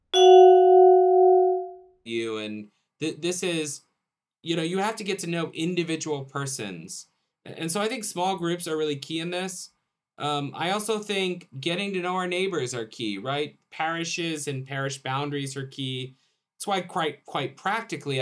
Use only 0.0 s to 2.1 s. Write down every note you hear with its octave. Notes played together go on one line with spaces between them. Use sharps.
F#4 F5 F#5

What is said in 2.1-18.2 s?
you, and th- this is, you know, you have to get to know individual persons, and so I think small groups are really key in this. Um, I also think getting to know our neighbors are key, right? Parishes and parish boundaries are key. That's why quite quite practically